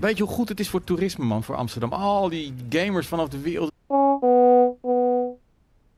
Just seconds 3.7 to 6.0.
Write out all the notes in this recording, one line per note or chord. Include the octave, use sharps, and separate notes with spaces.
C#4
B3
B3